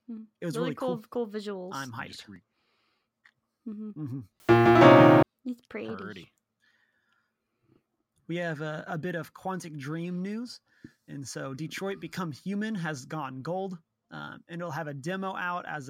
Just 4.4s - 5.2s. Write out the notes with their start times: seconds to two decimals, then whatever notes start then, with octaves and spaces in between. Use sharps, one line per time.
4.49 A#2
4.66 A#2
4.75 E4
4.81 C3 C#4 D#4
4.98 D#3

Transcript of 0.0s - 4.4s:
It was really, really, cool, cool. cool visuals. I'm Just hyped. re- hmm hmm